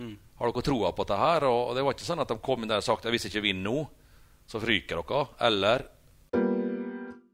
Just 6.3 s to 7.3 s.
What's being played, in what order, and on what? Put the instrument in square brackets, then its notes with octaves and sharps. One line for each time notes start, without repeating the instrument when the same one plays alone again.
[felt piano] G3 A#3 B3 F4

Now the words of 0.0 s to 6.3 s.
Har dere troa på dette her? Og, og det var ikke sånn at de kom inn der og sagt at hvis ikke vinner nå, så fryker dere. Eller